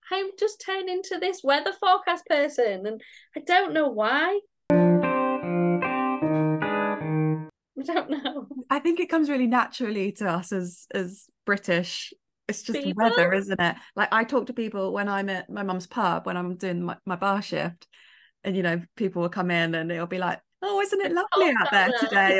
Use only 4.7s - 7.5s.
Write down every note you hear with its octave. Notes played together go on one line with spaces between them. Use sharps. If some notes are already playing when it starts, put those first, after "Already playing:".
Already playing: F3 D4
C4 G4 C5
F3
C4 G4 C5
D#3 D#4
G#3 D4 G#4 B4
D#3